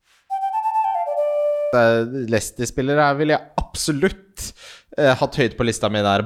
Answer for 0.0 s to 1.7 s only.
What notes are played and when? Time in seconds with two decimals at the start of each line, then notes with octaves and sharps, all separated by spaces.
0.30 G5
0.41 G5
0.53 A5
0.63 A5
0.74 A5
0.84 G5
0.95 F5
1.06 D5
1.17 D5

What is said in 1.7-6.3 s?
eh, Leicester-spillere vil jeg absolutt eh, hatt høyt på lista mi der.